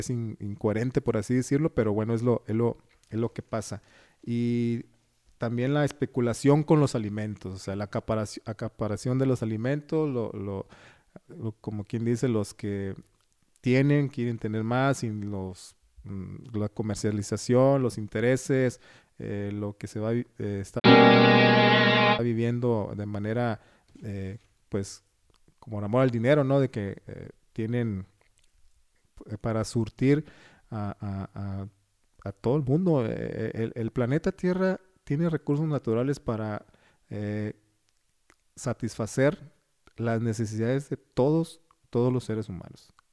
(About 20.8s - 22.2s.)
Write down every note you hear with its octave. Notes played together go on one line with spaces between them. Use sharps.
B2 G3 G#3 A#3 C#4